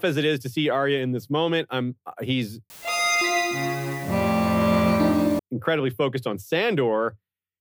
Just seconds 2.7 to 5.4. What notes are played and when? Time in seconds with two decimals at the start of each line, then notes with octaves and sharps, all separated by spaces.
2.85 F5 D#6
3.21 F4 B6
3.54 C#3
4.05 F2 A2 G3
5.00 D4 D#4